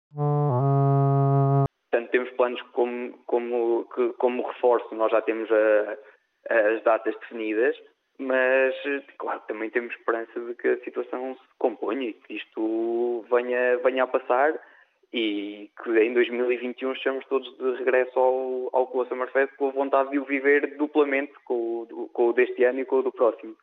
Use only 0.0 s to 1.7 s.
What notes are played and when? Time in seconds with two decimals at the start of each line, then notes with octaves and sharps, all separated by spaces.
0.13 D3
0.51 B2
0.60 C#3